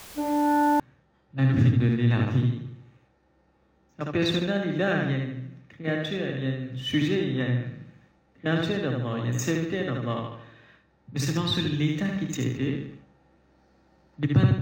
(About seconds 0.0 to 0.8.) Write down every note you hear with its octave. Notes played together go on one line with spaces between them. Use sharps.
D4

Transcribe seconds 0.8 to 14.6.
là nous fait donner la vie sa personne il a une créature, il y a un sujet, il y a une créature d'Allah, il y a une serviteur d'Allah. Mais c'est dans ce l'état qui t'aide. Lui-même n'est pas